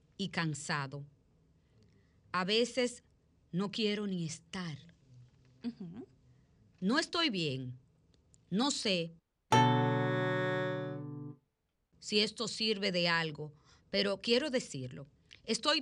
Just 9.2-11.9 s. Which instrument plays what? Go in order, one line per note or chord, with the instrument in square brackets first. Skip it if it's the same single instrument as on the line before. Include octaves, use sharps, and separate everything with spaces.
[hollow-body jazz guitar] B2 D3 [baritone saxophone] F#3 [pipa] A4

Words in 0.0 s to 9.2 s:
y cansado. A veces no quiero ni estar. No estoy bien. No sé